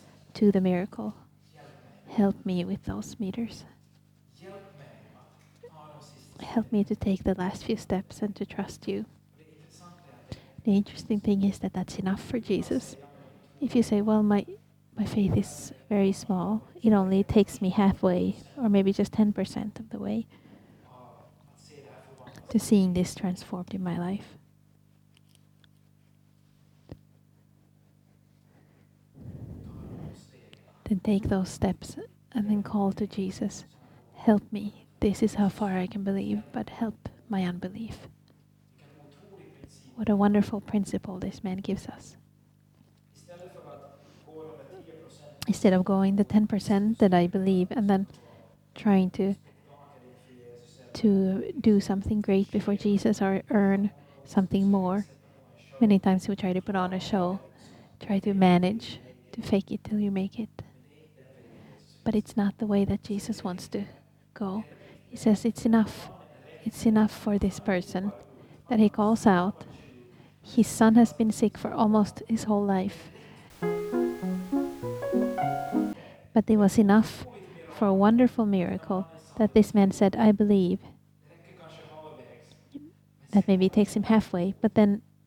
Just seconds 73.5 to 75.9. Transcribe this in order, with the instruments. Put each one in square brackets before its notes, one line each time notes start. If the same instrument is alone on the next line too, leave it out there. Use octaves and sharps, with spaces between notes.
[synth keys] F3 [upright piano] G#4
[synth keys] B3 F4
F#3
C#4 F4
[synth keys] A#2 [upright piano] B4
[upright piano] C#5
[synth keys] G#3 B3 F#4
[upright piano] C#5
F#5
[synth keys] C#3 [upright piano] F5
[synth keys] G#3 B3 D#4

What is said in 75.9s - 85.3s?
But it was enough for a wonderful miracle that this man said, I believe. That maybe takes him halfway, but then